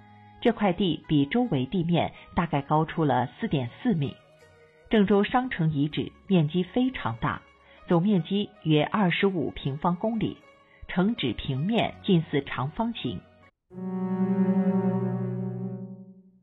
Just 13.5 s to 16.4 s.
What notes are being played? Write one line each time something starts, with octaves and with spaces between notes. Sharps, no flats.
B2 F#3 G3